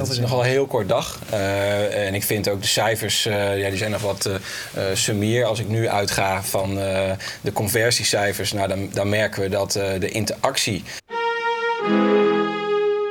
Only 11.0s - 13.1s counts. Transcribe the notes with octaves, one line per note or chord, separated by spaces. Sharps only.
A#4
E3 G#3 C4 G#4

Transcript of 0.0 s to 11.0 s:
Het is nogal een heel kort dag. Uh, en ik vind ook de cijfers, ja, die zijn nog wat summier. Als ik nu uitga van de conversiecijfers, nou, dan, dan merken we dat de interactie